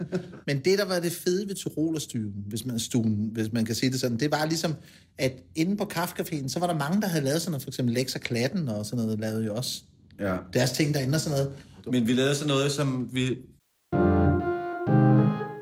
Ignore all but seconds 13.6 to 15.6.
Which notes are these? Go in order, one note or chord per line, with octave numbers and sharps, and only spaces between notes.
F2 D3 G3 F4
F4
C3 D#3 G#3 G4
G#4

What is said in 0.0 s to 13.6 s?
Men det, der var det fede ved Tyrolerstuen, hvis man, stuen, hvis man kan sige det sådan, det var ligesom, at inde på Kaffecaféen, så var der mange, der havde lavet sådan noget, for eksempel Lex og Klatten og sådan noget, lavede jo også Ja. deres ting derinde og sådan noget. Men vi lavede sådan noget, som vi...